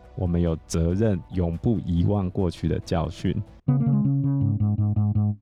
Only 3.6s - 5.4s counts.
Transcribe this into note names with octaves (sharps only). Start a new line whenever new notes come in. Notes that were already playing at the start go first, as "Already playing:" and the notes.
C#3 B3
A#3
C#3
G#3
C#3 C#4
C#3
G#2
G#2
G#2
G#2
G#2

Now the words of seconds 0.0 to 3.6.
我们有责任永不遗忘过去的教训，